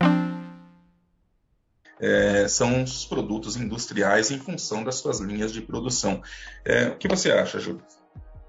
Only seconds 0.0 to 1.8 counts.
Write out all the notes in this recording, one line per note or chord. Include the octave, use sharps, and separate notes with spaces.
F3 C4 D4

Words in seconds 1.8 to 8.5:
é, são os produtos industriais em função das suas linhas de produção. É, o que você acha, Júlio?